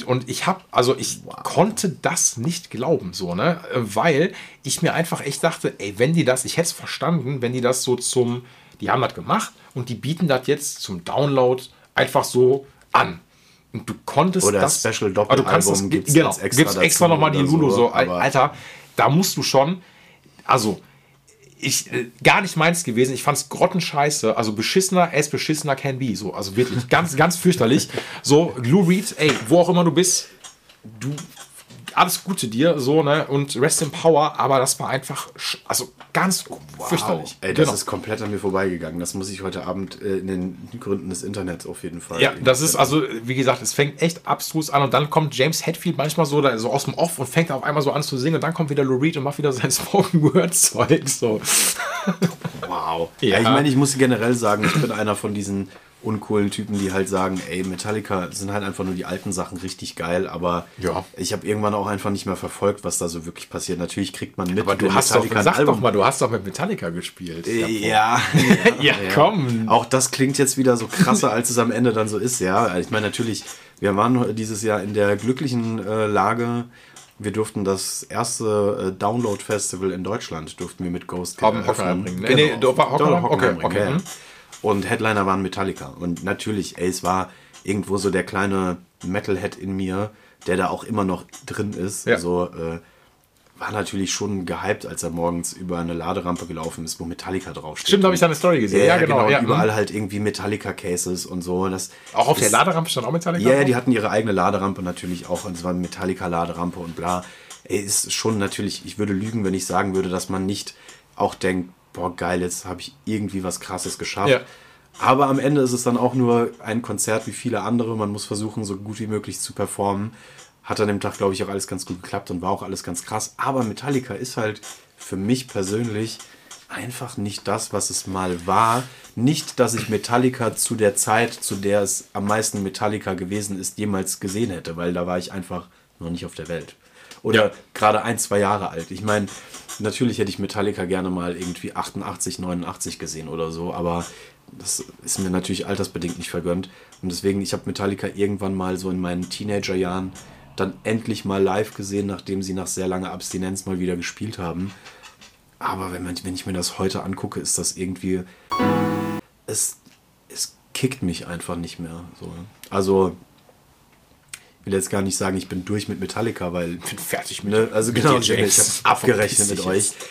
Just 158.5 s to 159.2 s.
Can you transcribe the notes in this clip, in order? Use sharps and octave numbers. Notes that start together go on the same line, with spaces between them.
C#6
G#2 E3 B3 B5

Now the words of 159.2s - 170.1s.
es, es kickt mich einfach nicht mehr. So. Also, ich will jetzt gar nicht sagen, ich bin durch mit Metallica, weil bin fertig mit Ne, also mit genau, ich habe abgerechnet mit euch. jetzt.